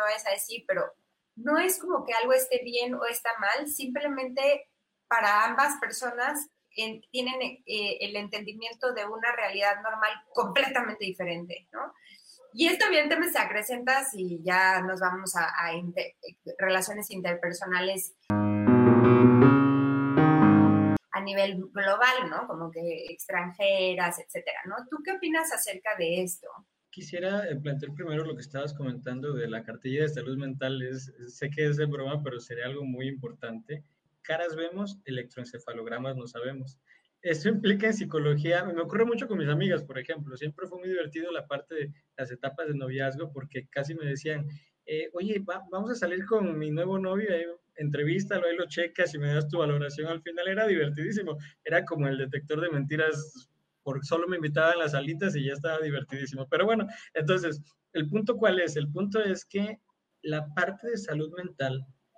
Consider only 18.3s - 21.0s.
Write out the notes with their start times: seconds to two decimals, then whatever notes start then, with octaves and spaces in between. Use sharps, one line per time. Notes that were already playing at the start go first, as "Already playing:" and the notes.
Already playing: G#2
18.67 B2
18.86 A#2
19.04 B2
19.23 B2
19.42 C#3
20.17 D#3
20.42 G#2
20.66 G#2